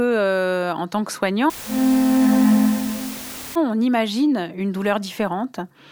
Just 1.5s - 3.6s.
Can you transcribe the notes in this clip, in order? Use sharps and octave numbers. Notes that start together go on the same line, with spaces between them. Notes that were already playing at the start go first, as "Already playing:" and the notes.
A3 C4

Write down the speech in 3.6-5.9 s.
on imagine une douleur différente,